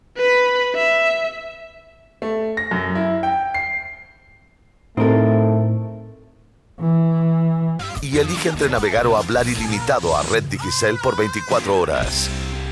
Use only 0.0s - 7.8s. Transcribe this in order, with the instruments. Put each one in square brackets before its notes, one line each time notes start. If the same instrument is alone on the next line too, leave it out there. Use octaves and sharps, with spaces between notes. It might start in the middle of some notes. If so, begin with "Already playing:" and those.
[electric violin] B4 B5
E5
[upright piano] A3
A#6
F#2
E4
G5
C7
[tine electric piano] A2 [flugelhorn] A3 [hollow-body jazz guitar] C4 A#4 [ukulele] D#4 A4
[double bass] E3